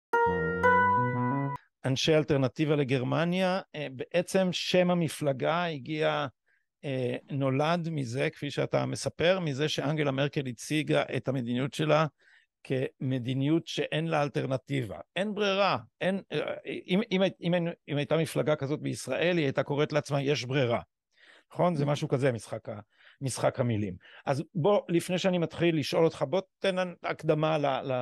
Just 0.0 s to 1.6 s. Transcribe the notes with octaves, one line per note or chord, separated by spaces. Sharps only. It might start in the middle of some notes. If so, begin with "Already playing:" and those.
A#4
F2
E2
F2
F#2 B4
G2
B2
B2
C#3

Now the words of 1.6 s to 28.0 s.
אנשי אלטרנטיבה לגרמניה, אה, בעצם שם המפלגה הגיע, אה, נולד מזה, כפי שאתה מספר, מזה שאנגלה מרקל הציגה את המדיניות שלה כמדיניות שאין לה אלטרנטיבה. אין ברירה. אין, אם, אם, אם, אם הייתה מפלגה כזאת בישראל, היא הייתה קוראת לעצמה יש ברירה. נכון? זה משהו כזה, משחק, משחק המילים. אז בוא, לפני שאני מתחיל לשאול אותך, בוא תן הקדמה